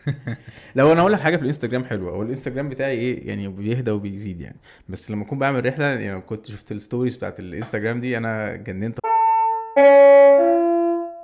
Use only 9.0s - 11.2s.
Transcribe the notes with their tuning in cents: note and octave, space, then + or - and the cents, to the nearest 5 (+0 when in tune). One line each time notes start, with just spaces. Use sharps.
A4 +30
C#4 +15
F4 -45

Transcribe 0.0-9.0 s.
لو أنا أقول لك حاجة في الانستجرام حلوة هو الانستجرام بتاعي إيه؟ يعني بيهدى وبيزيد يعني. بس لما اكون بعمل رحلة يعني كنت شفت ال stories بتاعت الانستجرام دي أنا جننت